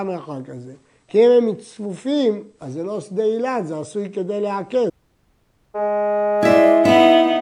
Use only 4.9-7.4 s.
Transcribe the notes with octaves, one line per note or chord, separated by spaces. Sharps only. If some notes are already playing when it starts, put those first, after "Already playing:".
G#3
E4 F4 D5 E5
B3 D#4 E4 E5